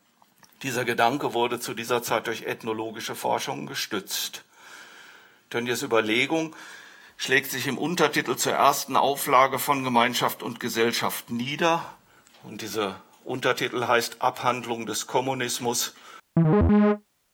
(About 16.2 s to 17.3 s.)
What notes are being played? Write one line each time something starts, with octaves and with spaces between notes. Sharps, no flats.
E3
D#3
G#3
E2
G#3